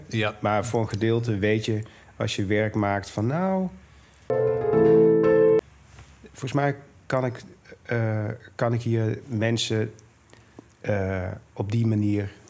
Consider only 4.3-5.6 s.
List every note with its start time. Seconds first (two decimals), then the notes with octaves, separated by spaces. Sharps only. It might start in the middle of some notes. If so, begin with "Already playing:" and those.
Already playing: B2 B3 A4 B4 C5 F5
4.47 A4
4.61 G#4
4.72 C3 E3 A3 A4
5.23 A4 C5